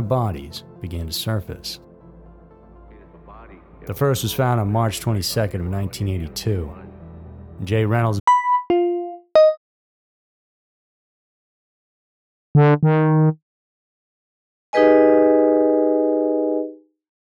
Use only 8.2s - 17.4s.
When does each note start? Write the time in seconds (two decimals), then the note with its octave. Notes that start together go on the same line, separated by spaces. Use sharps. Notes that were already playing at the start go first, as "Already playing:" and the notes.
8.27 B5
8.70 F4
9.35 D#5
12.55 D3
12.83 D#3
14.73 D#4 G4 G#4 B4 D#5 G#5